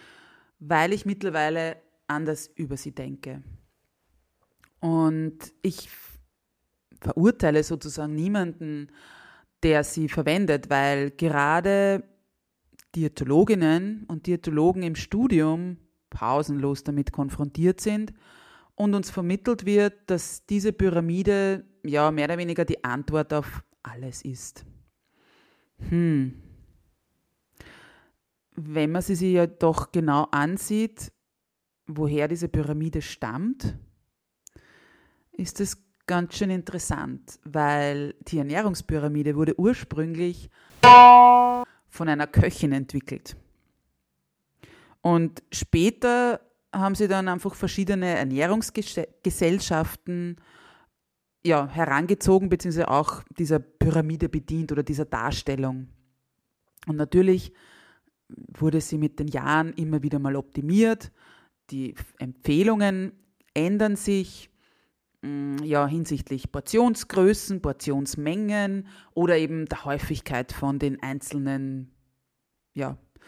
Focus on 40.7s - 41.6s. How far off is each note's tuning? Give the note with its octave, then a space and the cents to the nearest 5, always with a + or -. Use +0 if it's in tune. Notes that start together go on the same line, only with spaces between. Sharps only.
B3 -10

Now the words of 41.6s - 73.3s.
von einer Köchin entwickelt. Und später haben sie dann einfach verschiedene Ernährungsgesellschaften ja, herangezogen, beziehungsweise auch dieser Pyramide bedient oder dieser Darstellung. Und natürlich wurde sie mit den Jahren immer wieder mal optimiert. Die Empfehlungen ändern sich Mm, ja, hinsichtlich Portionsgrößen, Portionsmengen oder eben der Häufigkeit von den einzelnen ja,